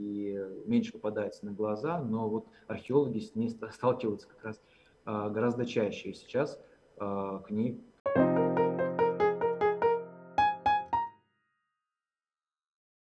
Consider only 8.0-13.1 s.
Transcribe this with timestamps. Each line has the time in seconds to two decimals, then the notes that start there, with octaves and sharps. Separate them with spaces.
8.06 C#5
8.15 C3 F3 C4 D#4 C5
8.36 A#4
8.57 A#4
8.79 C5
8.99 A#4
9.20 G#4
9.41 A#4
9.61 G#4
9.82 A#4
10.38 G#5
10.66 G#5
10.93 A#5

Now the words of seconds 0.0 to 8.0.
меньше попадается на глаза, но вот археологи с ней сталкиваются как раз а, гораздо чаще, и сейчас к ней